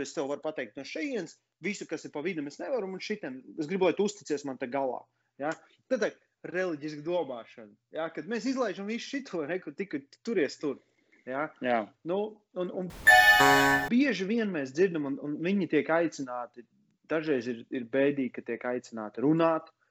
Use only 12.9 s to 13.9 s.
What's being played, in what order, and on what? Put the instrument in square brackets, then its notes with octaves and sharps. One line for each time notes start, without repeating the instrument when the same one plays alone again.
[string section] D#5 F#5 G#5 [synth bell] A6
[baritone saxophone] C#3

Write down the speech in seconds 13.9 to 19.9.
bieži vien mēs dzirdam, un, un viņi tiek aicināti. Dažreiz ir, ir bēdīgi, ka tiek aicināti runāt.